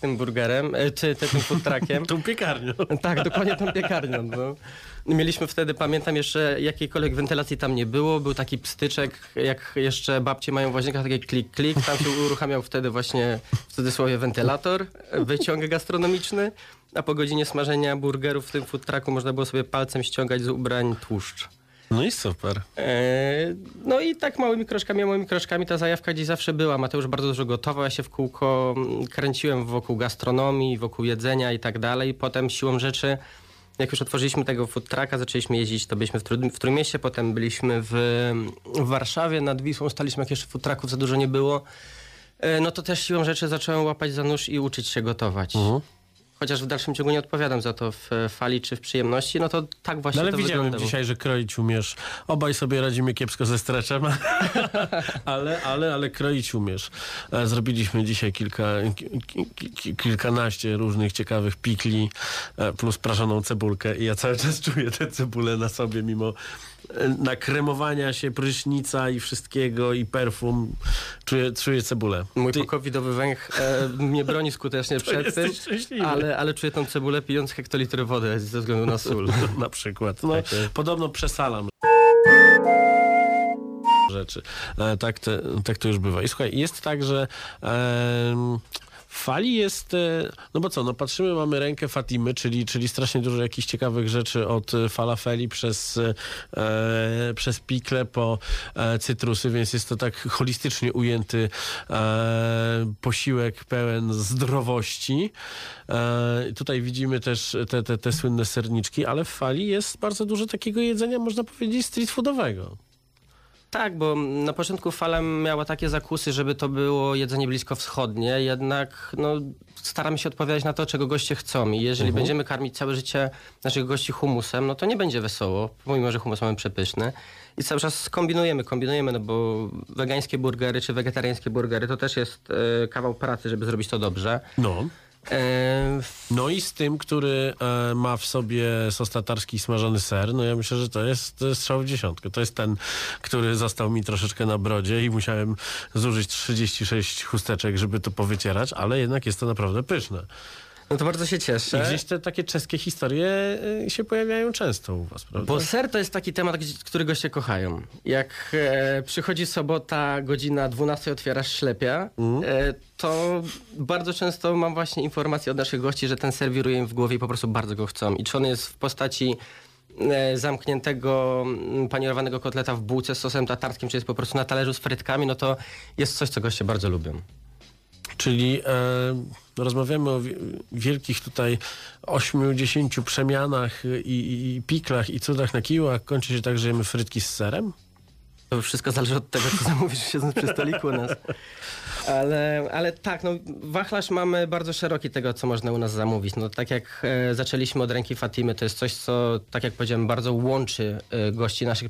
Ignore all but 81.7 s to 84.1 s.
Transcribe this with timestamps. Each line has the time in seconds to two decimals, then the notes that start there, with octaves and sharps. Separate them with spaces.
81.83 A#4 A5 F#6 G#6
82.25 A3 B3 C#4 A6
82.66 F5
83.85 A#5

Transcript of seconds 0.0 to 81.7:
tym burgerem, e, czy, tym food truckiem. Tą piekarnią. Tak, dokładnie tą piekarnią. Bo mieliśmy wtedy, pamiętam jeszcze, jakiejkolwiek wentylacji tam nie było. Był taki pstyczek, jak jeszcze babcie mają w łazienkach, taki klik, klik. Tam się uruchamiał wtedy właśnie, w cudzysłowie, wentylator, wyciąg gastronomiczny. A po godzinie smażenia burgerów w tym food trucku można było sobie palcem ściągać z ubrań tłuszcz. No i super. Eee, No i tak małymi kroczkami, małymi kroczkami ta zajawka gdzieś zawsze była. Mateusz bardzo dużo gotował, ja się w kółko mm, kręciłem wokół gastronomii, wokół jedzenia i tak dalej. Potem siłą rzeczy, jak już otworzyliśmy tego food trucka, zaczęliśmy jeździć, to byliśmy w, Trój- w Trójmieście, potem byliśmy w, w Warszawie, nad Wisłą staliśmy, jak jeszcze food trucków za dużo nie było. E, No to też siłą rzeczy zacząłem łapać za nóż i uczyć się gotować. Chociaż w dalszym ciągu nie odpowiadam za to w e, fali czy w przyjemności, no to tak właśnie No ale widziałem dzisiaj, że kroić umiesz. Obaj sobie radzimy kiepsko ze streczem, ale, ale, ale kroić umiesz. E, Zrobiliśmy dzisiaj kilka, ki, ki, ki, kilkanaście różnych ciekawych pikli e, plus prażoną cebulkę i ja cały czas czuję tę cebulę na sobie, mimo nakremowania się prysznica i wszystkiego i perfum. Czuję, czuję cebulę. Mój Ty- pokowidowy węch e, mnie broni skutecznie przed tym, ale, ale czuję tą cebulę pijąc hektolitry wody ze względu na sól. na przykład. No, Tak jest. podobno przesalam